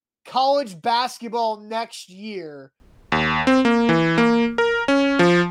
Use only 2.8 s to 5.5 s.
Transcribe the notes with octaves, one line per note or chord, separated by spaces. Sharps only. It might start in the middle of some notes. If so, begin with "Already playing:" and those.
D#2
C4
A#3
E3
A#3
A#4
C#4
F3